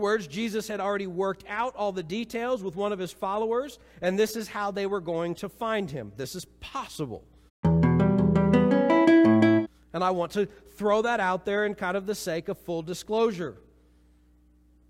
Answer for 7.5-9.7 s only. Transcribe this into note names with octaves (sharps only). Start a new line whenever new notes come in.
E2
B2
G3
E2
G3
B3
C#4
E4
E4
A2
E4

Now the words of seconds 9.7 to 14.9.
And I want to throw that out there in kind of the sake of full disclosure.